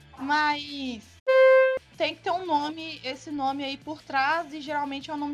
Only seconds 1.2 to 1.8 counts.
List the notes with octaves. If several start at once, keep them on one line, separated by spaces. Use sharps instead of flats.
C5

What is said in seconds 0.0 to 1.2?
mas